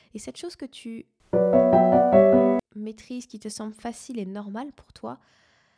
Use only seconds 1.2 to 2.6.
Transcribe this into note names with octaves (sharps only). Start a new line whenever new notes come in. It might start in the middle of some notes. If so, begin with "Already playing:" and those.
F#3 B4 D5
B3 C#5 E5
F#3 E5 G5
B3 D5 F#5
G3 C#5 E5
B3